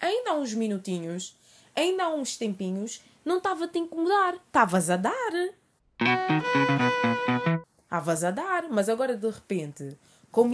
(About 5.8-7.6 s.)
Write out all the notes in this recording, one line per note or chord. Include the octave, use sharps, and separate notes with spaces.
A#2
B2 F#4
D#3
B4
C#3
C#3
B2 B4
A#2
B2
E3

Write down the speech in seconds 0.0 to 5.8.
ainda há uns minutinhos, ainda há uns tempinhos, não estava a incomodar. Estavas a dar